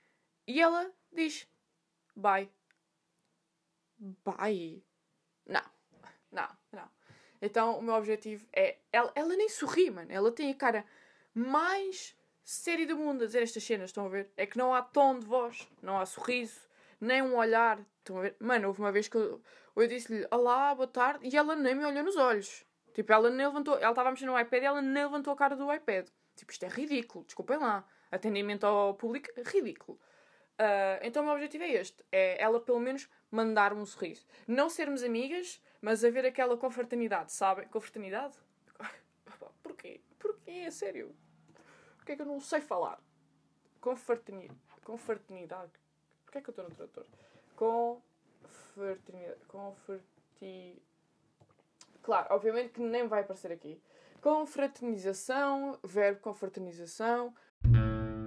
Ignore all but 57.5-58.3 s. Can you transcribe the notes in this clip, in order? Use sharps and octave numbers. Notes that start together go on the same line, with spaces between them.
A#2
A2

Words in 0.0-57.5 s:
E ela diz, bye. Bye? Não, não, não. Então o meu objetivo é. Ela, ela nem sorri, mano. Ela tem a cara mais séria do mundo a dizer estas cenas, estão a ver? É que não há tom de voz, não há sorriso, nem um olhar. Estão a ver? Mano, houve uma vez que eu, eu disse-lhe olá, boa tarde, e ela nem me olhou nos olhos. Tipo, ela nem levantou. Ela estava a mexer no iPad e ela nem levantou a cara do iPad. Tipo, isto é ridículo, desculpem lá. Atendimento ao público, ridículo. Ah, então o meu objetivo é este: é ela pelo menos mandar-me um sorriso. Não sermos amigas, mas haver aquela confraternidade, sabem? Confraternidade? Porquê? Porquê? É sério? Porquê é que eu não sei falar? Confraternidade. Porquê é que eu estou no trator? Confraternidade. Conferti. Claro, obviamente que nem vai aparecer aqui. Confraternização, verbo confraternização,